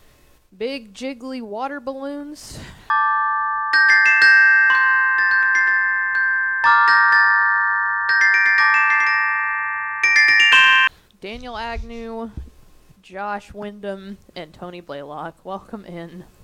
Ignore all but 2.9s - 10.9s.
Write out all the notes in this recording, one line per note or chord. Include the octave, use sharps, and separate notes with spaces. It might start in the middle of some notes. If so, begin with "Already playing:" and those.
Already playing: A5 D6 G6 A6
G6 A#6
A6 C7
C7 E7
G6 A#6
C6 G6
A6
G6
G6
A6 C7
A6
G6
A#5 D6 F6 A6
G6 A#6
A6
G6 A#6
A6 C7
A#6 D7
A6 C7
A5 D6 G6 A#6 D7
C7 E7
A6 C7
C7
A#6 D7
A#6 D7
A6 C7
A#6 D7
D7 F7
C6 G6 E7 G7